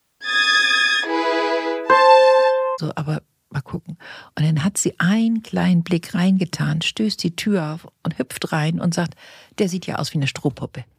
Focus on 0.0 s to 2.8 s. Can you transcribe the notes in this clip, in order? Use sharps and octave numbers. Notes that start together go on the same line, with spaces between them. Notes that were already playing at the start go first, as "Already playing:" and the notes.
D#6 G#6 A6
E4 G#4 B4
C5 A5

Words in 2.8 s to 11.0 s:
so, aber mal gucken. Und dann hat sie einen kleinen Blick reingetan, stößt die Tür auf und hüpft rein und sagt, der sieht ja aus wie eine Strohpuppe.